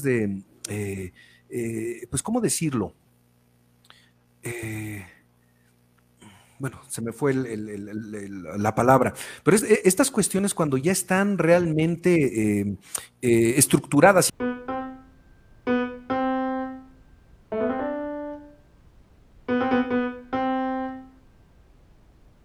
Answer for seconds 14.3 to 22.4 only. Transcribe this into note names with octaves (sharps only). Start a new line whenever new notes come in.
B3
C4
B3
C4
A3
B3
C4
D4
B3
C4
B3
B3
C4